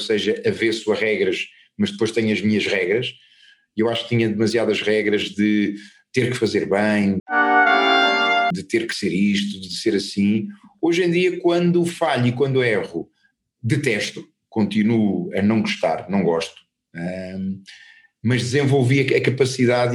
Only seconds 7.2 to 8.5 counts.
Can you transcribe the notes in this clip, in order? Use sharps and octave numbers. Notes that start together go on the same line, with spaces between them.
A#3 D4 G4 F#5
A3 C#4 E4 G4 F5
G3 A#3 D4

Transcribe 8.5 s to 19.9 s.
de ter que ser isto, de ser assim. Hoje em dia, quando falho e quando erro, detesto, continuo a não gostar, não gosto. Um, mas desenvolvi a capacidade,